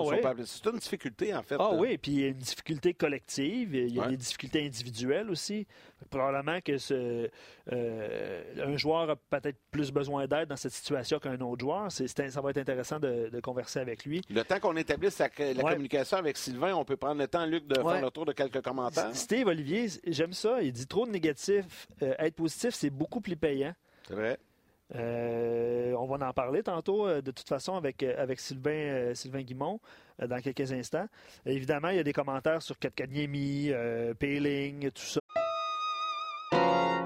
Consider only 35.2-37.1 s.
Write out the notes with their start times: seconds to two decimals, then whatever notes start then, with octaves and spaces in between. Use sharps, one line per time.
35.36 E5 D#6
36.52 F#1 F3 C#4 F#4 B4 F5 A#5